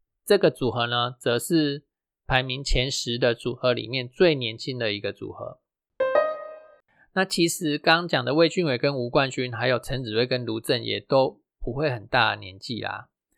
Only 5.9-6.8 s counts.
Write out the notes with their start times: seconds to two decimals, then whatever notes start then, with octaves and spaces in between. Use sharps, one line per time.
6.00 C5
6.15 D#5